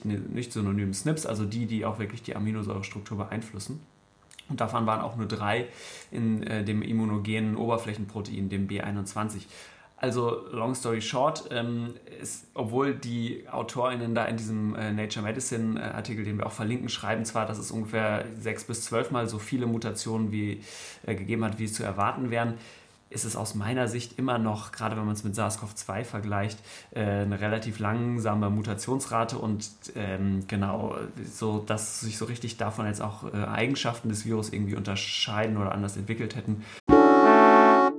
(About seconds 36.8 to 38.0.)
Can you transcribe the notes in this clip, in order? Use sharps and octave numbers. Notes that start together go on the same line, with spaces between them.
C#4 D4 E4 F#4 A4
A3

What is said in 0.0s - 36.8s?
nicht synonymen SNPs, also die, die auch wirklich die Aminosäurestruktur beeinflussen. Und davon waren auch nur drei in äh, dem immunogenen Oberflächenprotein, dem B21. Also, long story short, ähm, ist, obwohl die AutorInnen da in diesem äh, Nature Medicine äh, Artikel, den wir auch verlinken, schreiben zwar, dass es ungefähr sechs bis zwölfmal so viele Mutationen wie, äh, gegeben hat, wie es zu erwarten wären, ist es aus meiner Sicht immer noch, gerade wenn man es mit SARS-CoV-2 vergleicht, äh, eine relativ langsame Mutationsrate und ähm, genau, so dass sich so richtig davon jetzt auch äh, Eigenschaften des Virus irgendwie unterscheiden oder anders entwickelt hätten,